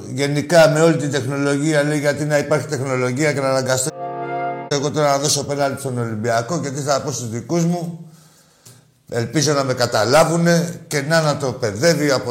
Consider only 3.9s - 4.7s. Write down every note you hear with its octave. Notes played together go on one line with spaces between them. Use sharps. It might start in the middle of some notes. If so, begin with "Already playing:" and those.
Already playing: C#3 F3 A#3
F5
F5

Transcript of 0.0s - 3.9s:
γενικά με όλη την τεχνολογία, λέει γιατί να υπάρχει τεχνολογία και να αναγκαστώ